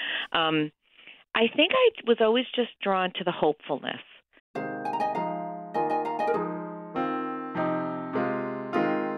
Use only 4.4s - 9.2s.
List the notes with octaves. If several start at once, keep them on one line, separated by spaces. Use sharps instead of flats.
C3 D#3 G#3 C5 F5
G#5
A#5
D#5 G#5
F3 G#3 D#4 F5 A#5
D#3 A#3 F4 D#5 G#5
D#5 G#5
F5 A#5
D#5 G#5
A#4
F3 G#3 D#4 G#4
D#3 C4 F4
C3 F3 C4 D#4
C3 G#3 F4
D#3 G#3 C4 D#4 F4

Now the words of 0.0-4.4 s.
Um I think I was always just drawn to the hopefulness.